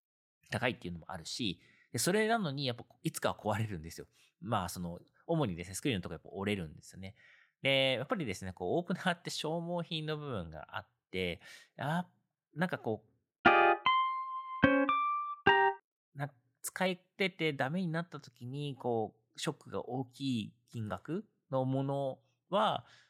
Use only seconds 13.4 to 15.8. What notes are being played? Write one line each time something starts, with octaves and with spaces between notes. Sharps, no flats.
F4 G4 G#4 D5 D#5
C6
C#4 C5
D6
G4 A#5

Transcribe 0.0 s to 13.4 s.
高いっていうのもあるし、でそれなのに、やっぱ、いつかは壊れるんですよ。まあ、その、主にですね、スクリーンのとこやっぱ折れるんですよね。で、やっぱりですね、こう、オープナーって消耗品の部分があって、あ、なんかこ